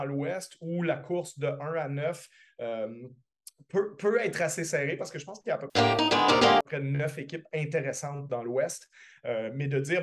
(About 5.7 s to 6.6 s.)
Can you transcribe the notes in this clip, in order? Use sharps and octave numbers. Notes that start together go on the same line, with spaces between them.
A2 D3 A#3 G4
D#4
D3 D#3 G#3 B3
D#2 C3 D#4 A#4 D5
D3 G#3 A#3 C#4 F4 G4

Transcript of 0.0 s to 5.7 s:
l'Ouest, où la course de 1 à 9 euh, peut, être assez serrée parce que je pense qu'il y a à peu